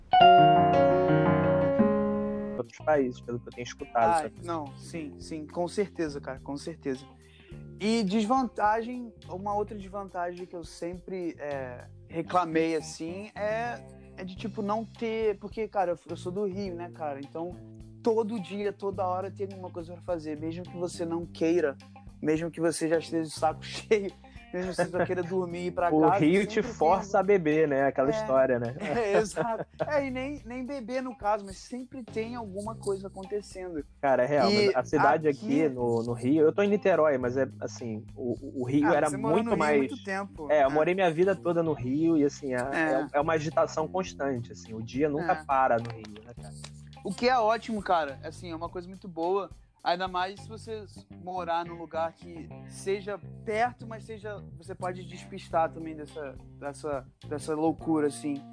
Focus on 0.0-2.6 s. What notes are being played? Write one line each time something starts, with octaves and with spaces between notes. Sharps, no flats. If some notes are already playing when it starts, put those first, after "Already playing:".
F#5
F#3 F5
D#3
F#2
C#4
F#3
D#3
F#2
C#4
C#4
G#3